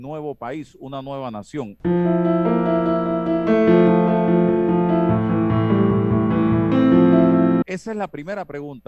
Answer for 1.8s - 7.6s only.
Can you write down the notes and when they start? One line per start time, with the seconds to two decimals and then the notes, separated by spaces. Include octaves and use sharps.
1.84 F3
2.05 E4
2.25 E4
2.45 A#3
2.65 E4
2.86 E4
3.05 E4
3.26 E4
3.47 A3
3.67 F3
3.87 F3
4.07 A3
4.28 F3
4.48 F3
4.68 F3
4.89 E4
5.09 A2
5.29 E3
5.50 A2
5.70 G3
5.90 A2
6.10 A2
6.30 E3
6.51 A2
6.72 C4
6.92 F3
7.12 E4
7.32 E4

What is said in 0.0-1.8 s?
nuevo país, una nueva nación.